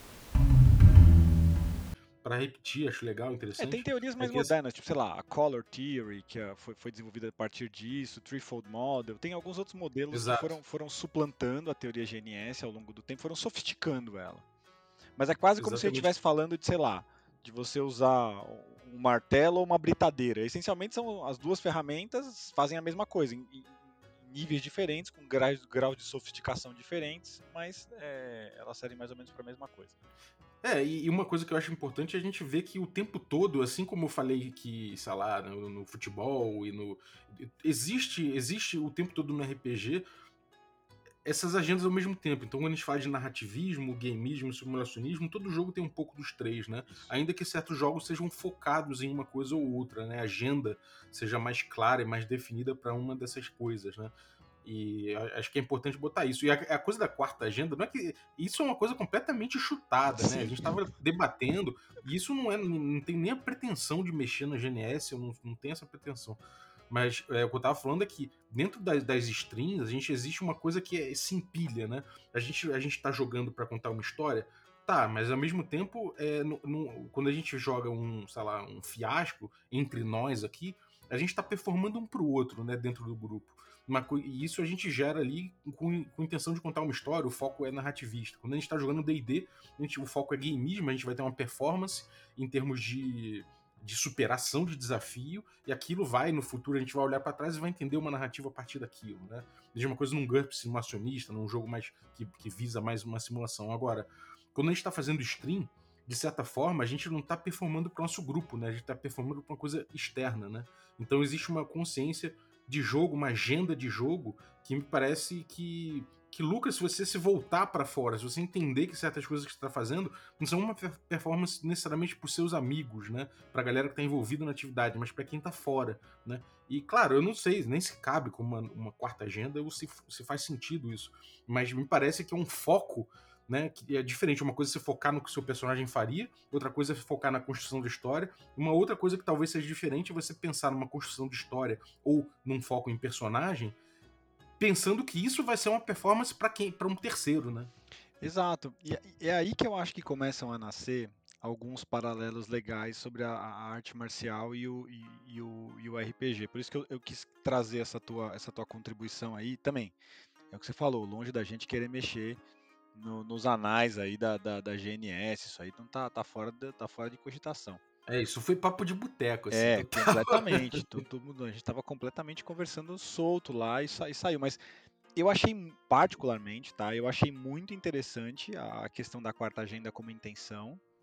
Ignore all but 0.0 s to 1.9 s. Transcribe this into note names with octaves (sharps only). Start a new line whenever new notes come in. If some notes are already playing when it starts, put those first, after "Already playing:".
C#3
C3
G2
F2
E2
E2